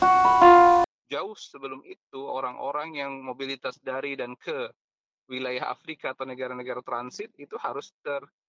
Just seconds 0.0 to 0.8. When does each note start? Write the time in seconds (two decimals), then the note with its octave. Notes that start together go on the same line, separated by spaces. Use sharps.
0.02 F#4
0.25 B5
0.41 F4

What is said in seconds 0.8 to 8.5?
jauh sebelum itu orang-orang yang mobilitas dari dan ke wilayah Afrika atau negara-negara transit itu harus ter